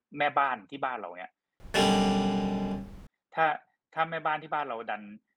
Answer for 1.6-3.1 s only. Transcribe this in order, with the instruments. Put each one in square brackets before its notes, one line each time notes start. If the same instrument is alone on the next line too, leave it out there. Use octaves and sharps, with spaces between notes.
[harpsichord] F#2 B2 D3 G3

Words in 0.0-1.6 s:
แม่บ้านที่บ้านเราเนี่ย